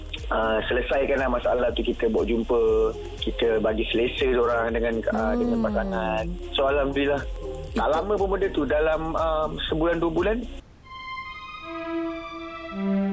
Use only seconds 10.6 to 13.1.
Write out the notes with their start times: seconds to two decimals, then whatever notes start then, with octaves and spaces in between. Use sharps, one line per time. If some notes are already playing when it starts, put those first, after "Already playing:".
10.81 C6
11.23 D#6
11.59 E4
12.01 D6
12.32 E5
12.69 G3